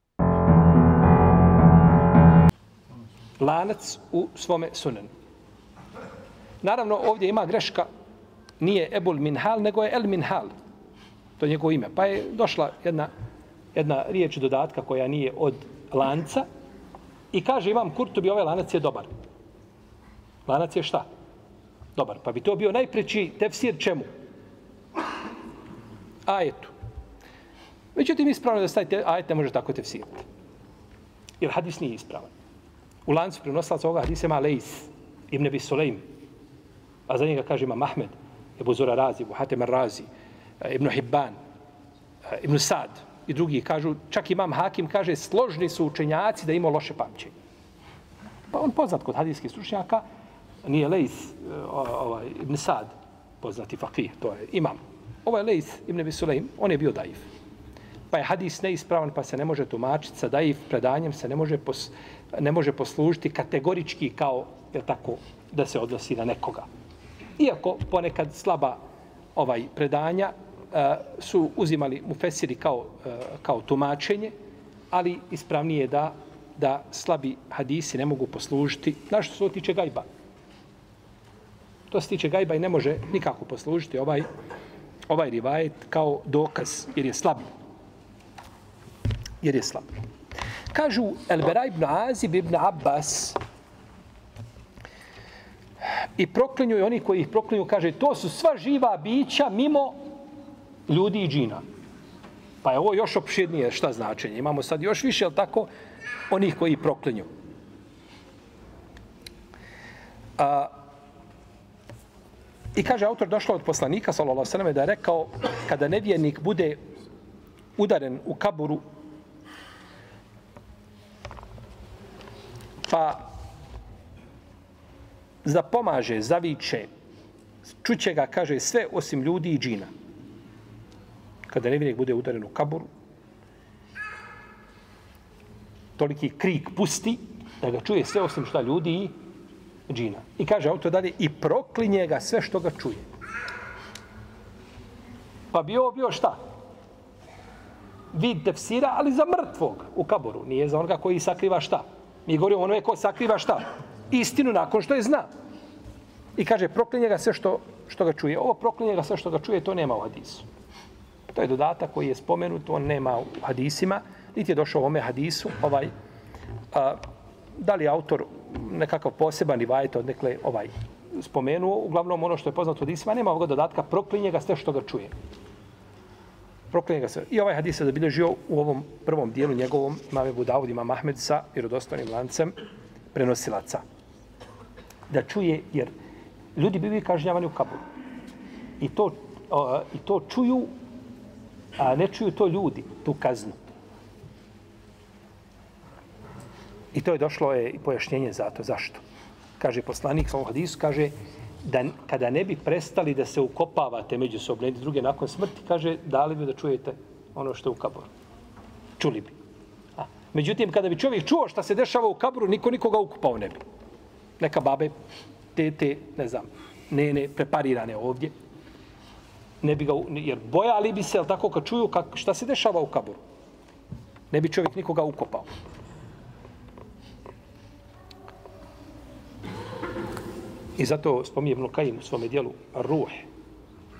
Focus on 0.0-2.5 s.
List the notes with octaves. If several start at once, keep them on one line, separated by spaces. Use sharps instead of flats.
F1
E2
B2
F1
F1
E2
F1
E2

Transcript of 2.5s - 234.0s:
Lanac u svome sunenu. Naravno, ovdje ima greška, nije Ebul Minhal, nego je El Minhal. To je njegovo ime. Pa je došla jedna, jedna riječ dodatka koja nije od lanca i kaže imam Kurtubi, ovaj lanac je dobar. Lanac je šta? Dobar. Pa bi to bio najpreći tefsir čemu? Ajetu. Međutim, ispravno da stavite ajet ne može tako tefsirati. Jer hadis nije ispravan. U lancu prenosalaca ovoga hadisa ima Leis, Ibn Abi Sulejm, a za njega kaže ima Mahmed, Ebu Zura Razi, Buhatem Razi, Eh, ibn Hibban, eh, Ibn Sad i drugi kažu, čak imam Hakim kaže, složni su učenjaci da imao loše pamćenje. Pa on poznat kod hadijskih stručnjaka, nije Lejs, eh, ovaj, Ibn Sad, poznati fakih, to je imam. Ovo je Lejs Ibn Abi on je bio daif pa je hadis neispravan, pa se ne može tumačiti sa daif predanjem, se ne može, pos, ne može poslužiti kategorički kao je tako da se odnosi na nekoga. Iako ponekad slaba ovaj predanja su uzimali mu fesiri kao, kao tumačenje, ali ispravnije je da, da slabi hadisi ne mogu poslužiti. Znaš što se tiče gajba? To se tiče gajba i ne može nikako poslužiti ovaj, ovaj rivajet kao dokaz, jer je slab jer je slab. Kažu Elbera ibn Azib ibn Abbas i proklinju i oni koji ih proklinju, kaže, to su sva živa bića mimo ljudi i džina. Pa je ovo još opširnije šta značenje. Imamo sad još više, ali tako, onih koji proklinju. A, I kaže autor, došlo od poslanika, sallallahu sallam, da je rekao, kada nevjernik bude udaren u kaburu, pa zapomaže, zaviče, čuće ga, kaže, sve osim ljudi i džina. Kada nevinek bude udaren u kaburu, toliki krik pusti, da ga čuje sve osim šta ljudi i džina. I kaže auto dalje, i proklinje ga sve što ga čuje. Pa bi ovo bio šta? Vid tefsira, ali za mrtvog u kaboru. Nije za onoga koji sakriva šta? Mi govorimo onome ko sakriva šta? Istinu nakon što je zna. I kaže, proklinje ga sve što, što ga čuje. Ovo proklinje ga sve što ga čuje, to nema u hadisu. To je dodatak koji je spomenut, on nema u hadisima, niti je došao u ome hadisu. Ovaj, a, da li autor nekakav poseban i vajete od nekle ovaj, spomenuo, uglavnom ono što je poznato od hadisima, nema ovoga dodatka, proklinje ga sve što ga čuje proklinje ga sve. I ovaj hadis je zabilježio u ovom prvom dijelu njegovom imame Budavud ima Mahmed sa vjerodostojnim lancem prenosilaca. Da čuje, jer ljudi bivaju kažnjavani u kaburu. I to, uh, I to čuju, a ne čuju to ljudi, tu kaznu. I to je došlo je i pojašnjenje za to. Zašto? Kaže poslanik sa hadisu, kaže, da kada ne bi prestali da se ukopavate međusobno jedni druge nakon smrti, kaže, dali bi da čujete ono što je u kaboru. Čuli bi. A, međutim, kada bi čovjek čuo šta se dešava u kaboru, niko nikoga ukupao ne bi. Neka babe, tete, ne znam, nene, preparirane ovdje, ne bi ga, jer bojali bi se, tako, kad čuju kak, šta se dešava u kaburu. Ne bi čovjek nikoga ukopao. I zato spominje Ibn Kajim u svome dijelu Ruh.